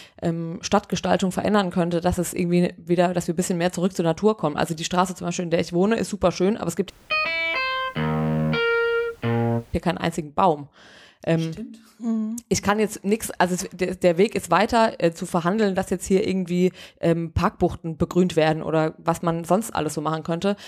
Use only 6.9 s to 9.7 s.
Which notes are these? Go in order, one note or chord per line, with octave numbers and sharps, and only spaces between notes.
D#5
E4
C5
D#2
A#4
A#2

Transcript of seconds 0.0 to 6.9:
ähm, Stadtgestaltung verändern könnte, dass es irgendwie wieder, dass wir ein bisschen mehr zurück zur Natur kommen. Also die Straße zum Beispiel, in der ich wohne, ist super schön, aber es gibt